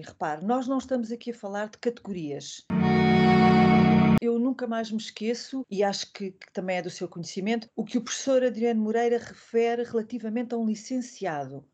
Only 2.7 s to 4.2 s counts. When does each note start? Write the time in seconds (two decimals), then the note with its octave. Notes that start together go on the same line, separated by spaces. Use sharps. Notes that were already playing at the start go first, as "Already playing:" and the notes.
Already playing: F#2 D#3 A3
2.82 F#4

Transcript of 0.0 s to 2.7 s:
Repare, nós não estamos aqui a falar de categorias.